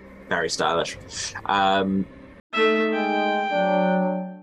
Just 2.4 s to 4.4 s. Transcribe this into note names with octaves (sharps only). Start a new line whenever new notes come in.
A3 D#4 E5
G#3 G5
F#3 D4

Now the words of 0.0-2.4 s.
very stylish. Um,